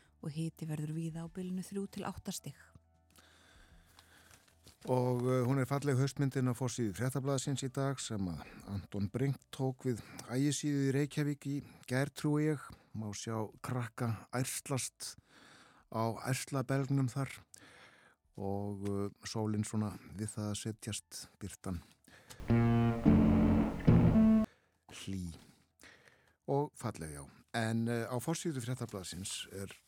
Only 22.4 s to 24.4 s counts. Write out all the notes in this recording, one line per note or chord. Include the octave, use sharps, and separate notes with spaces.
A#2
F#1 F2 A3 D4
D1 E2 A#2 F3
A3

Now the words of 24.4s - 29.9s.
hlý og falleg já. En uh, á fórsíðu fréttablaðsins er